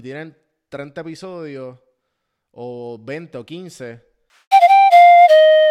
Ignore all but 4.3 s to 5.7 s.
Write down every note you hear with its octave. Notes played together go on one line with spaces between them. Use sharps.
G5
F5
G5
F5
D#5